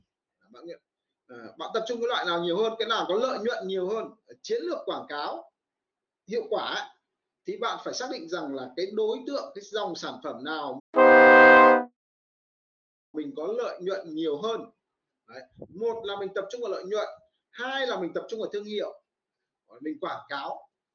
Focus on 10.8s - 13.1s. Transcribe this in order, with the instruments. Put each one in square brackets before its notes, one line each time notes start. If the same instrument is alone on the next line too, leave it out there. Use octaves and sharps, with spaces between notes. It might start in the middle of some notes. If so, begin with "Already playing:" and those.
[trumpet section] B3 D#4 G4 C5 F5